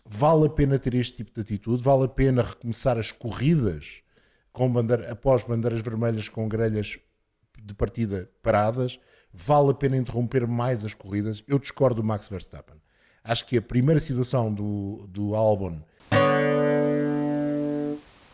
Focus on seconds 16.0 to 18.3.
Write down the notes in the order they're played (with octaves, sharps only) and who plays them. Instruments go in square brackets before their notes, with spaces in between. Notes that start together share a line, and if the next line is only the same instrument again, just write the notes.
[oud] D3 B3 C#5